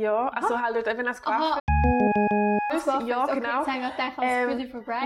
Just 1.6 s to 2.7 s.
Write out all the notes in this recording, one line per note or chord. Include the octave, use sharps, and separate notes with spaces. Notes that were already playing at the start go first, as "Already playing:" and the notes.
D2 G#5
B3
G#3
G#3
G#3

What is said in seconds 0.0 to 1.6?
Ja, also halt dort eben als Aha.